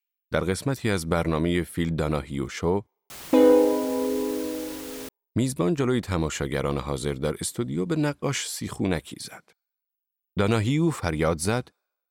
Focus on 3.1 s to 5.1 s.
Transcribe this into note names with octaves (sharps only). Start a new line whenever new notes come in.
C4 D#4 G#4 B4